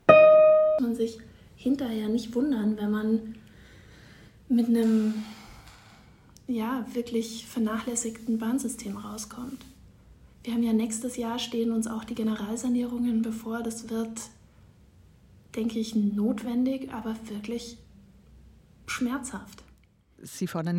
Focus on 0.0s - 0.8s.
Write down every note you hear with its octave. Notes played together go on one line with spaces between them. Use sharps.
D#5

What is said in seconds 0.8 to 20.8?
man sich hinterher nicht wundern, wenn man mit einem ja, wirklich vernachlässigten Bahnsystem rauskommt. Wir haben ja nächstes Jahr stehen uns auch die Generalsanierungen bevor. Das wird, denke ich, notwendig, aber wirklich schmerzhaft. Sie fordern